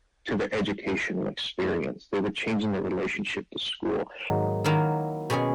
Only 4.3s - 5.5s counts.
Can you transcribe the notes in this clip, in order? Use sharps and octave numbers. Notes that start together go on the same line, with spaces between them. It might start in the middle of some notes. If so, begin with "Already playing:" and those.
Already playing: G#2 D#3 F#3 A#3 D#4
D#3 F#3 A#3 E4 A#4
B2 G#3 C#4 G#4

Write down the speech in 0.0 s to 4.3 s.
to their educational experience. They were changing their relationship to school.